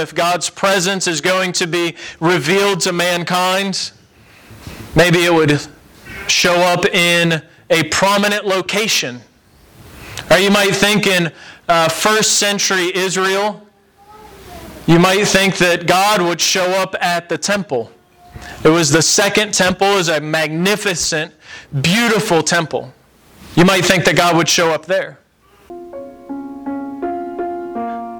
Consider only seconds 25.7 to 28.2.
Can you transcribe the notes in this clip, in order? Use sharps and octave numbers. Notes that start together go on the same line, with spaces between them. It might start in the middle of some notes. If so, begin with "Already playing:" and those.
Already playing: F4
C#5
C#4
C#4
F4
F4
A#3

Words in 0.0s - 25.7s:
if God's presence is going to be revealed to mankind, maybe it would show up in a prominent location. Or you might think in uh, first century Israel, you might think that God would show up at the temple. It was the second temple, was a magnificent, beautiful temple. You might think that God would show up there.